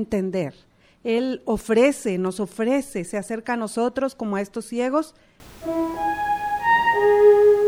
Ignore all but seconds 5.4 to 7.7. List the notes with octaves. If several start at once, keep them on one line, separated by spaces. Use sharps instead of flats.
E4
G#5
A#5
G#4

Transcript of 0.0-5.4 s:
entender. Él ofrece, nos ofrece, se acerca a nosotros como a estos ciegos.